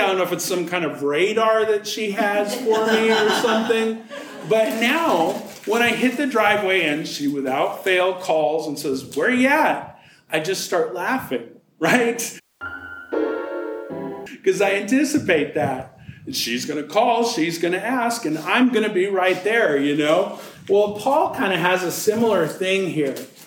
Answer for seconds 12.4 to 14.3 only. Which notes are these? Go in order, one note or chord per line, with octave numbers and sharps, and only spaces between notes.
F6 F#6
D#4 F4 A4 A#4 C5 C#5
E3 G3